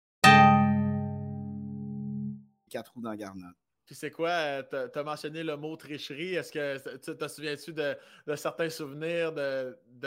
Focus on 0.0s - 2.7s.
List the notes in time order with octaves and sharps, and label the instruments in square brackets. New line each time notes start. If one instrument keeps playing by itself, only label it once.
[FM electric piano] G2 C#3 G#3 [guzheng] D#5 G5 A5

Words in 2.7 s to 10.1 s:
quatre roues dans la garnotte. Puis c'est quoi, euh, tu as mentionné le mot tricherie. Est-ce que tu te souviens-tu de, certains souvenirs de,